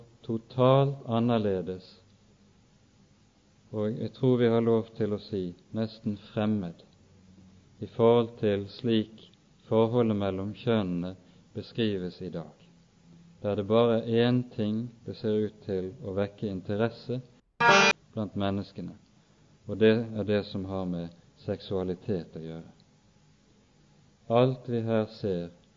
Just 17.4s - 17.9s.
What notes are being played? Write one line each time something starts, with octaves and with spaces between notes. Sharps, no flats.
A#3
G3 A3